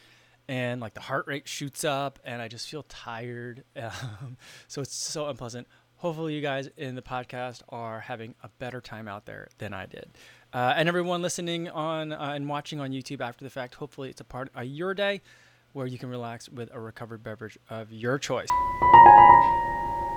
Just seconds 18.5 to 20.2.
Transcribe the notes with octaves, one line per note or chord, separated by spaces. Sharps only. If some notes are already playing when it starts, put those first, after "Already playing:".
Already playing: B5
B5
A#5
G#5
B5
A#5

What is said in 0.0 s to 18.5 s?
And like the heart rate shoots up and I just feel tired. Um, so it's so unpleasant. Hopefully, you guys in the podcast are having a better time out there than I did. Uh, and everyone listening on uh, and watching on YouTube after the fact, hopefully, it's a part of your day where you can relax with a recovered beverage of your choice.